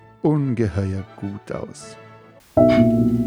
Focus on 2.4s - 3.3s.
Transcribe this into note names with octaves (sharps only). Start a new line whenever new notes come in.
B1 E5
A#2
B1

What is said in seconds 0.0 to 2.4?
ungeheuer gut aus.